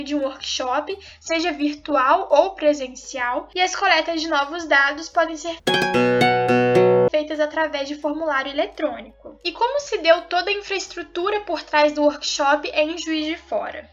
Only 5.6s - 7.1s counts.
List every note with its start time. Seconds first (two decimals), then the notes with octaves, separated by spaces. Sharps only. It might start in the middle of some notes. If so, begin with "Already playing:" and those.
5.67 F#3 G#5
5.74 G5
5.82 G#5
5.94 B2
6.21 B3 F#5
6.48 B2
6.75 F#3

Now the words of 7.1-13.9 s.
feitas através de formulário eletrônico. E como se deu toda a infraestrutura por trás do workshop em Juiz de Fora?